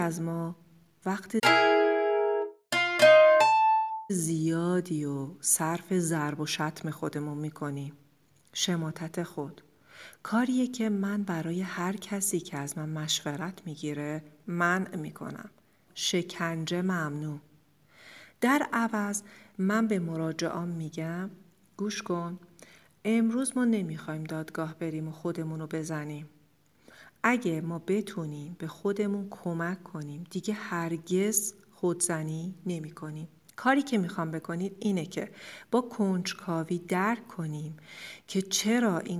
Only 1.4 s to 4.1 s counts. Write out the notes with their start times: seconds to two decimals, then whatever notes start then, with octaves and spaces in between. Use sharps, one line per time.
1.43 E4 G#4 A#4
2.72 F4
2.99 D#4 F4
3.40 A5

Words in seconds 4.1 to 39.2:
زیادی و صرف ضرب و شتم خودمون می‌کنیم. شماتت خود. کاریه که من برای هر کسی که از من مشورت می‌گیره منع می‌کنم. شکنجه ممنوع. در عوض من به مراجعان میگم گوش کن امروز ما نمی‌خوایم دادگاه بریم و خودمون رو بزنیم. اگه ما بتونیم به خودمون کمک کنیم دیگه هرگز خودزنی نمی کنیم. کاری که می‌خوام بکنید اینه که با کنجکاوی درک کنیم که چرا این